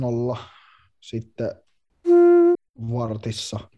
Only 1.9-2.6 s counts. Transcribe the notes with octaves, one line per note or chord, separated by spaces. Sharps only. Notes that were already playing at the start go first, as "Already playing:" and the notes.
F4